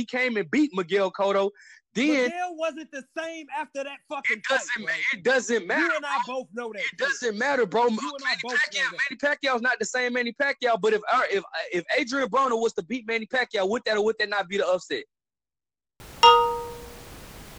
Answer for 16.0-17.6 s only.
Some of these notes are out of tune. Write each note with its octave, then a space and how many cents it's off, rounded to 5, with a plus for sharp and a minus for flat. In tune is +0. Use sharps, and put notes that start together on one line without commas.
A#4 +40 A#5 +0 D#6 +0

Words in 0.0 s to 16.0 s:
he came and beat Miguel Cotto. man. Then Miguel wasn't the same after that fucking it doesn't bro. ma- it doesn't matter. You and I bro. both know that. It shit. doesn't matter, bro. and I Manny both know Pacquiao, that. Manny Pacquiao's not the same Manny Pacquiao, but if if if Adrian Broner was to beat Manny Pacquiao, would that or would that not be the upset?